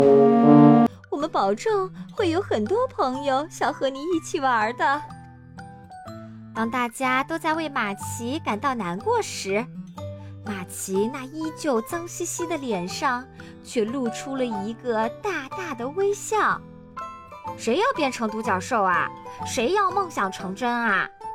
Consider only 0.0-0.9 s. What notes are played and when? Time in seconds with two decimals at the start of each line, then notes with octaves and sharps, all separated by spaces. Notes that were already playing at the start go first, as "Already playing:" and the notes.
Already playing: C#3 A#3
0.43 D3